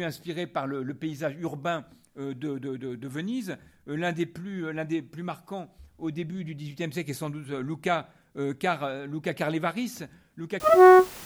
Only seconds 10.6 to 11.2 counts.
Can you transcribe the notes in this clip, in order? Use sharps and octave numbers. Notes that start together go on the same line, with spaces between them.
D#5
E5
F#4